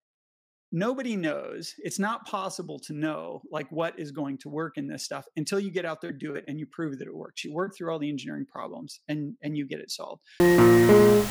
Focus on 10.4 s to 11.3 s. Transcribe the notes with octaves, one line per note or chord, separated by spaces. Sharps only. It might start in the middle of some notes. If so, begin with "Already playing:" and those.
Already playing: F3 A#6
A#2
G#3